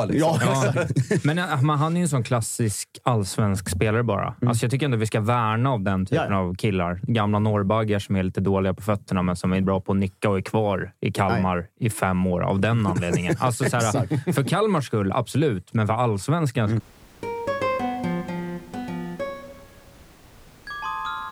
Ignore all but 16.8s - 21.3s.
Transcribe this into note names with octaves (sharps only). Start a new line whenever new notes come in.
A#4
C#5
C5
B3
F3
F3
B3
F3
C#5
D6 G#6
A5 C6 D#6
D#6 F6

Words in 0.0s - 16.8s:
Liksom. Ja, men eh, Ahmad, han är ju en sån klassisk allsvensk spelare bara. Mm. Alltså, jag tycker ändå vi ska värna av den typen ja, av killar. Gamla norrbaggar som är lite dåliga på fötterna, men som är bra på att nicka och är kvar i Kalmar Nej. i fem år av den anledningen. Alltså, så här, för Kalmars skull, absolut. Men för allsvenskans mm.